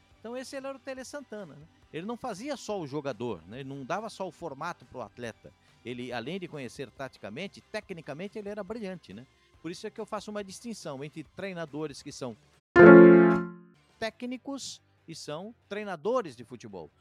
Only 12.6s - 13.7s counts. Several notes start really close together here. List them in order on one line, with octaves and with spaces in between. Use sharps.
F4 F3 A3 C#4